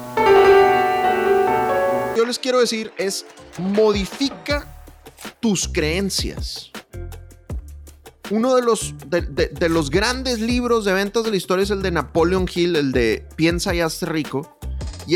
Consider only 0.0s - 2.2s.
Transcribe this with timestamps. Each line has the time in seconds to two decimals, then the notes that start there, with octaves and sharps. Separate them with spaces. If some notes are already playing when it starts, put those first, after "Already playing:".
Already playing: B2
0.17 B2 A4
0.26 G4
0.35 F#4
0.45 G4
0.60 B2
1.04 A3 F#4
1.26 G4
1.47 B2 A4
1.69 C#5
1.91 B2